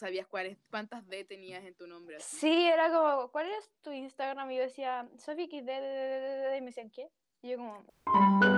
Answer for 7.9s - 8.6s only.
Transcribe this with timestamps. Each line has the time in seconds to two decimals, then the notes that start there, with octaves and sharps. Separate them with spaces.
8.07 C6
8.14 G3 B5
8.41 B3 F#6